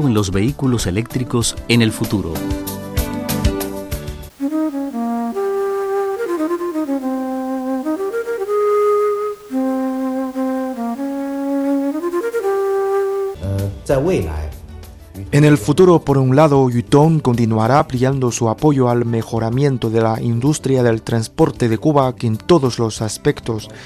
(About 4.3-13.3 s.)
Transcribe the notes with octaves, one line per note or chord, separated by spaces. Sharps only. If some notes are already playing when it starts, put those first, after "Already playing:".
C#4
D#4
C#4
A#3
G4
A#4
F4
D#4
F4
F4
D#4
C#4
C4
D#4
G4
A#4
A#4
G4
G#4
C4
C4
A#3
C#4
D#4
F4
F4
A#4
A#4
G4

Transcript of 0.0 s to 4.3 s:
en los vehículos eléctricos en el futuro.